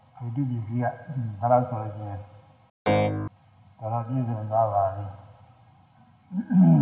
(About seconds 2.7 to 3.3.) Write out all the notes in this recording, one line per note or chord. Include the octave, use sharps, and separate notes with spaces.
G#1 G#2